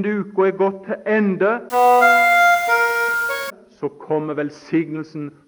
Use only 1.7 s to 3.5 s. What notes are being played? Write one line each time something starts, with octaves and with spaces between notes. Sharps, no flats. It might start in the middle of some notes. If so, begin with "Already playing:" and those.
B3
F5
A#4
C#5